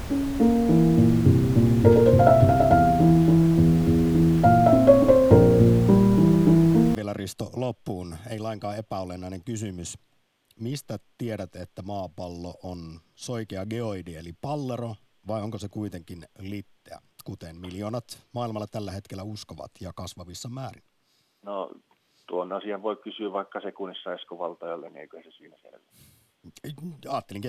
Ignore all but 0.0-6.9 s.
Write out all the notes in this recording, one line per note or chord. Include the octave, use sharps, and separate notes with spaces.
C#4
A#3
E3
A#2
C2
A#2
A#2 A#4
A#4
C5
C2
F5
E5
C2
F5
E5
E2 F5
E3
E3
E2
E2
E3
A#2 F5
E5
C4
C#5
C4
C5
A#1 A#4
A#2
G3
E3
E3
A#3